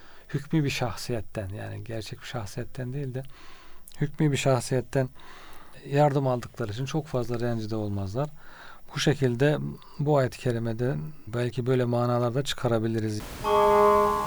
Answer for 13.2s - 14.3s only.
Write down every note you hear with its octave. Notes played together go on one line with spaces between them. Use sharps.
G#3 A5 C#6 D6